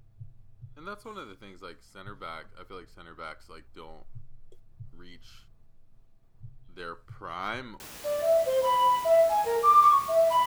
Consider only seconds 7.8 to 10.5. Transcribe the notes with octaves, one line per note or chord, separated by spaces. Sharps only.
D5
E5
C5
B5
E5
G#5
A#4
D6
C#6
E5
B5